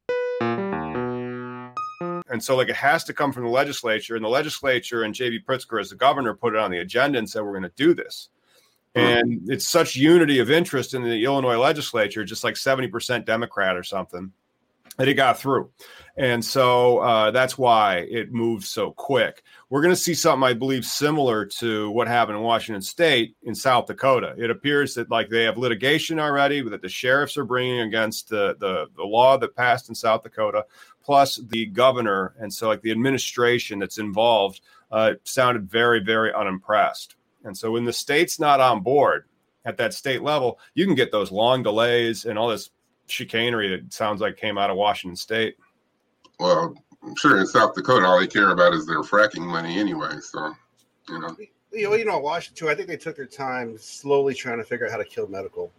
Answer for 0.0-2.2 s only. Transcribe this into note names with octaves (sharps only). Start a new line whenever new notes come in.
B4
A#2
G3
D#2
B2
D#6
F3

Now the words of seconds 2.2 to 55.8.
And so like it has to come from the legislature and the legislature and JB Pritzker as the governor put it on the agenda and said, we're going to do this. And it's such unity of interest in the Illinois legislature, just like 70% Democrat or something, that it got through. And so uh, that's why it moved so quick. We're going to see something, I believe, similar to what happened in Washington State in South Dakota. It appears that like they have litigation already that the sheriffs are bringing against the, the, the law that passed in South Dakota, plus the governor. And so like the administration that's involved uh, sounded very, very unimpressed. And so when the state's not on board at that state level, you can get those long delays and all this chicanery that sounds like came out of Washington State. Well, I'm sure in South Dakota, all they care about is their fracking money anyway. So, you know, you know, you know, Washington. I think they took their time, slowly trying to figure out how to kill medical.